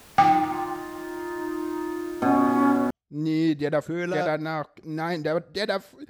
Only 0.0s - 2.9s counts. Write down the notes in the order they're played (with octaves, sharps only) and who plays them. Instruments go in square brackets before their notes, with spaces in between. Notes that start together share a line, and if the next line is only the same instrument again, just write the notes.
[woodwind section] D#4 F4 [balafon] G5
[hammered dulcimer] B2 [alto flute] C#4